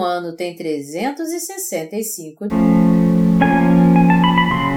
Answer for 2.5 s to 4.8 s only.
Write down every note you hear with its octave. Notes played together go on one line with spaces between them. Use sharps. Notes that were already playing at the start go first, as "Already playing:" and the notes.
Already playing: F3 A3 C#4
F3 A#3 C#4 G#5
G#5
A5
B5
B5
C#3 F#3 C6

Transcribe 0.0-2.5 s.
ano tem 365